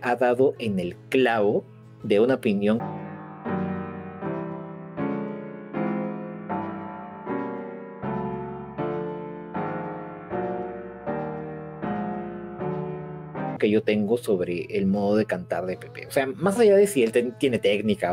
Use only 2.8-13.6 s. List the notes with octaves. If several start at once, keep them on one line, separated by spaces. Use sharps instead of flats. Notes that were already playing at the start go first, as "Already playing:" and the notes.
Already playing: G#1 G2 D#3
F#2 D#3 G3 A#3
C3 E3 G3
D3 F3 G#3 C#4
G#2 E3 G#3 C4 F4
A1 G2 E3
B2 G3 A#3 C#4
C#2 B2 F#3 A3
D3 F3 A3
A#1 G#2 D#3 G#3
C2 A#2 F#3 A#3 D4
D#2 D#3 G3 A#3 D4
C2 A#2 F3 G#3
D#2 D3 F#3
C3 D#3 G3 C4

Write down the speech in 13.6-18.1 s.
que yo tengo sobre el modo de cantar de Pepe. O sea, más allá de si él tiene técnica